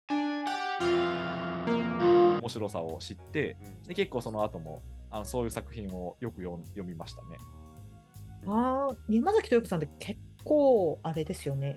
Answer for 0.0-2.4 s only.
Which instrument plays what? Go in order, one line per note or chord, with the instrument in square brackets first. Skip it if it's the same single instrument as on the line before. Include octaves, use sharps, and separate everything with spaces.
[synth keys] D4 [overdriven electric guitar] G#5
[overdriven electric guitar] G4 G5 [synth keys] F#5
[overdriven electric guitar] F2 E3 [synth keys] F4 F5
[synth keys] A#3
[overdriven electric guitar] G2 D#3 [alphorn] F4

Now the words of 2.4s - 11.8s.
面白さを知って、うん。で結構その後もあのそういう作品をよく読みましたね。ああ山崎豊子さんって結構あれですよね。